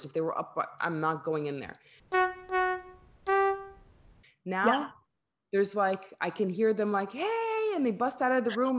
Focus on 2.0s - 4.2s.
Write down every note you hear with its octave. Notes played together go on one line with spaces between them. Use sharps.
F#4
F#4
G4